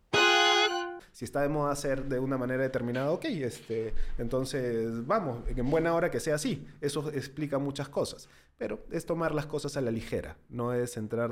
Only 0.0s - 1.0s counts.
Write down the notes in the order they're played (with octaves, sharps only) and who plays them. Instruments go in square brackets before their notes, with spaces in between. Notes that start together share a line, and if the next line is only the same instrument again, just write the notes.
[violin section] F4 G5 F#6 [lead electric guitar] G#4